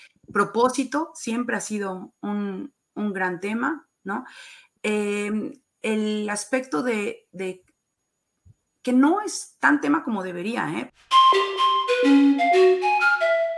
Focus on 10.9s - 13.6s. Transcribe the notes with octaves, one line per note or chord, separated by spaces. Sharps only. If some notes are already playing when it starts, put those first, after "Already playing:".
C6
G4
C6
B4
C#4
F5
F#4
G#5
F6
E5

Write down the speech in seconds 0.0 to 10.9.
Propósito siempre ha sido un, gran tema, ¿no? Em, el aspecto de, que no es tan tema como debería, ¿eh?